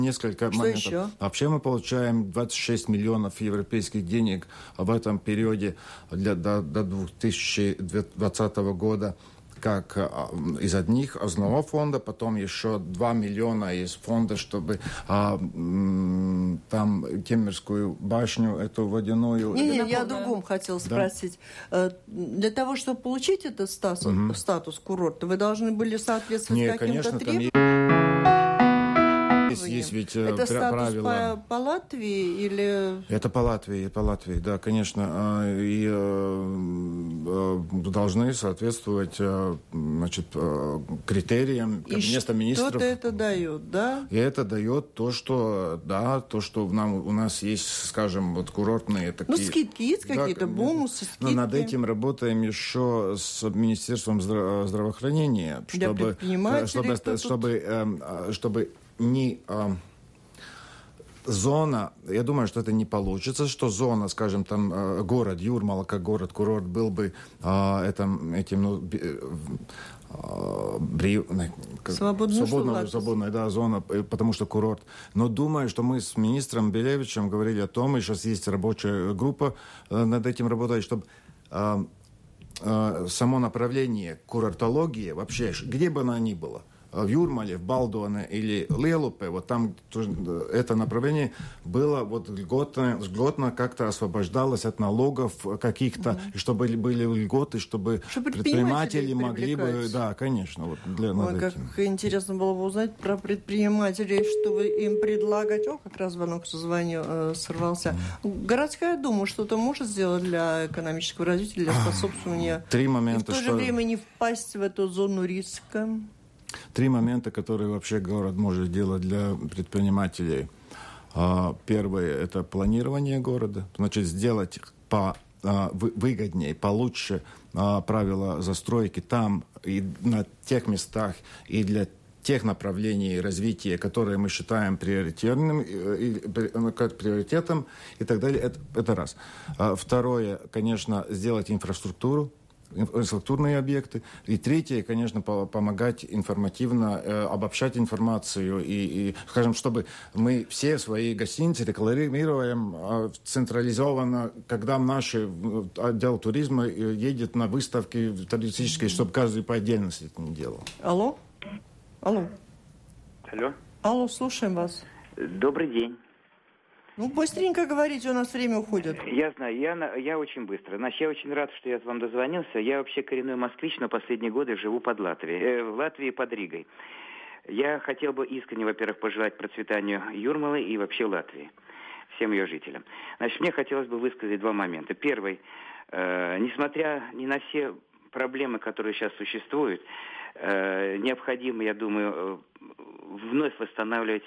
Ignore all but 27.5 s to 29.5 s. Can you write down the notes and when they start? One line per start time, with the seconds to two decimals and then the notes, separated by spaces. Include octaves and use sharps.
27.55 C#3
27.89 E3
28.25 F#4
28.60 B3
28.96 E4
29.30 B3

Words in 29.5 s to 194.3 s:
есть- есть ведь, э, Это статус правила. по, по Латвии или... Это по Латвии, по Латвии, да, конечно. А, И э, должны соответствовать значит, критериям И Кабинета министров. что-то это дает, да? И это дает то, что, да, то, что нам, у нас есть, скажем, вот курортные такие... Ну, скидки есть Да, какие-то, бонусы, Но над скидки? этим работаем еще с Министерством здра- здравоохранения, чтобы, предпринимателей чтобы, чтобы, эм, а, чтобы не... эм, Зона, я думаю, что это не получится, что зона, скажем, там э, город Юрмала, как город-курорт, был бы э, этом, этим, ну, би- бри- э, как- свободно- Латвия? свободная, да, зона, э, потому что курорт. Но думаю, что мы с министром Белевичем говорили о том, и сейчас есть рабочая группа э, над этим работает, чтобы э, э, само направление курортологии вообще, где бы она ни была, в Юрмале, в Балдуане или Лелупе, вот там это направление было вот льготно, льготно как-то освобождалось от налогов каких-то, и чтобы были- льготы, чтобы, Чтобы предприниматели могли бы, да, конечно, вот для Ой, как этим. интересно было бы узнать про предпринимателей, что вы им предлагать. О, как раз звонок созвонил, э, сорвался. Городская дума что-то может сделать для экономического развития, для способствования Три и в момента, то же что... время не впасть в эту зону риска. Три момента, которые вообще город может делать для предпринимателей. А, Первое– это планирование города. Значит, сделать по а, вы- выгоднее, получше а, правила застройки там и на тех местах и для тех направлений развития, которые мы считаем приоритетным, и- и- ну, как приоритетом и так далее. Это, это раз. Второе, конечно, сделать инфраструктуру, инфраструктурные объекты. И третье, конечно, по- помогать информативно э, обобщать информацию и, и, скажем, чтобы мы все свои гостиницы рекламируем э, централизованно, когда наш э, отдел туризма э, едет на выставки туристические, чтобы каждый по отдельности это не делал. Алло? Алло? Алло. Алло, слушаем вас. Добрый день. Ну, быстренько говорите, у нас время уходит. Я знаю, я, я очень быстро. Значит, я очень рад, что я вам дозвонился. Я вообще коренной москвич, но последние годы живу под Латвией, э, в Латвии под Ригой. Я хотел бы искренне, во-первых, пожелать процветанию Юрмалы и вообще Латвии, всем ее жителям. Значит, мне хотелось бы высказать два момента. Первый, э, несмотря ни на все проблемы, которые сейчас существуют, э, необходимо, я думаю, э, вновь восстанавливать